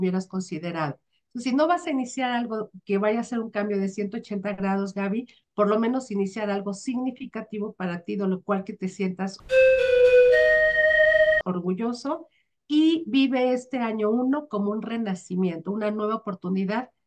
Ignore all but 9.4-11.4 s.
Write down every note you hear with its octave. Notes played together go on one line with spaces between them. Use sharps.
C5
B4
B4
D#5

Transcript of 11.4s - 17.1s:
orgulloso y vive este año uno como un renacimiento, una nueva oportunidad